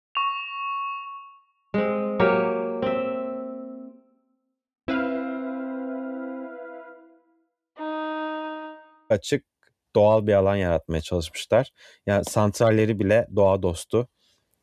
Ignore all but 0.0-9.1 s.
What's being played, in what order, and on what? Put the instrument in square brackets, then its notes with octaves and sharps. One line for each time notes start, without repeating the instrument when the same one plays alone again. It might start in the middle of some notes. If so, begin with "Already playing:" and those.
[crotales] C#6 F7
[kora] G#3 C4
F#3 A#3 G4 C#5
C4 E5
[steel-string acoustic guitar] C4 [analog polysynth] E4 B4 F5
[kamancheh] D#4